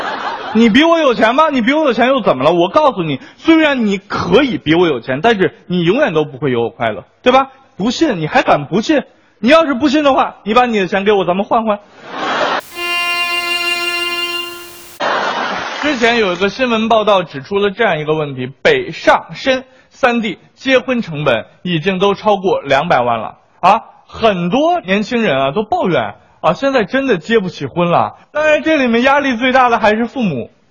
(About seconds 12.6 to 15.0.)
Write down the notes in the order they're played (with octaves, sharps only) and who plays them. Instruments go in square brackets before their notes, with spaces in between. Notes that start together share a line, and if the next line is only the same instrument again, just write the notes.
[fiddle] F4 F6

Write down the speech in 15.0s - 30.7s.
之前有一个新闻报道指出了这样一个问题：北上深三地结婚成本已经都超过两百万了啊！很多年轻人啊都抱怨啊，现在真的结不起婚了。当然，这里面压力最大的还是父母，